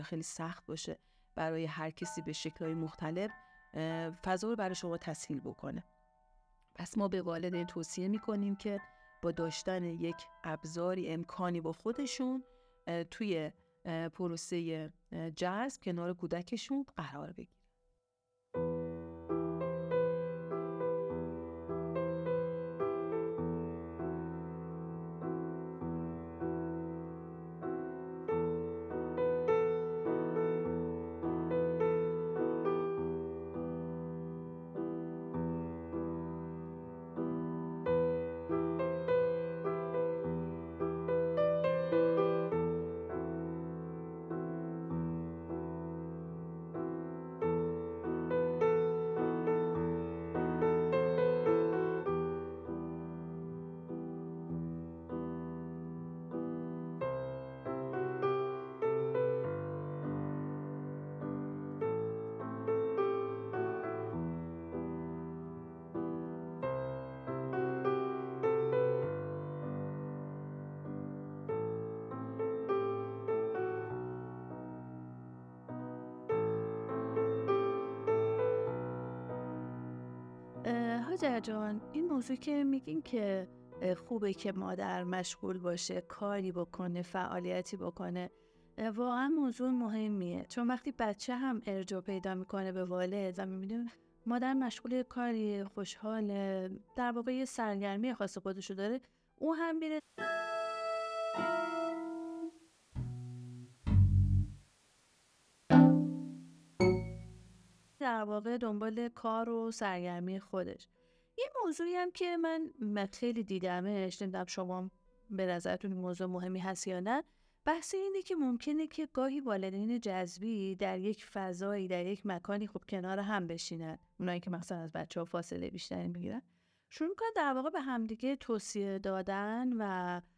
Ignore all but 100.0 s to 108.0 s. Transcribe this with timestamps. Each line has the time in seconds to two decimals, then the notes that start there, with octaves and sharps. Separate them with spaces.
100.18 A4 E5 G#6
101.34 E4 F5 A#5
102.95 B2
103.87 F#1 G2
105.70 E3 C4 D4
106.80 A1 F#3 C#7